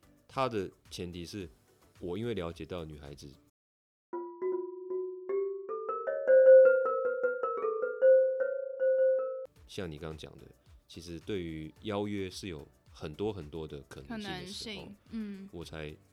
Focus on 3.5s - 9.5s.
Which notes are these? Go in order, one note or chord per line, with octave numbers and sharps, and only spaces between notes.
F4
F#4
F4
F#4
G4
A4
A#4
C#5 D#5
C5 D5
C5
B4
A#4
B4
B4
A#4
G#4
A4
B4
C5
B4 C#5
C5
C5
A#4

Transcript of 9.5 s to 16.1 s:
像你刚刚讲的，其实对于邀约是有很多很多的可可能能性的时候，，嗯我才